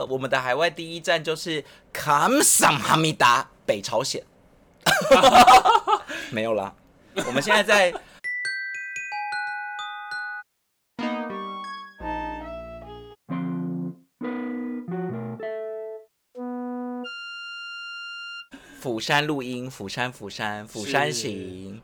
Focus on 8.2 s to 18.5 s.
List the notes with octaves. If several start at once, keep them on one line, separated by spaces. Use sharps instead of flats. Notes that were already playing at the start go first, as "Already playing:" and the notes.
B6
G6
D#7
D#7
G#5
F#6
F#6
D#6
F#6
A#3 B3 D#4 B5
G3 C#6
G#6
A#1 D#4 A5
E5
G#4
D2 F3 C4 D5 C6
B3 D#4 A#4 B4
F3 F#4
B2 A3 A#4
A4 E5
B3
F6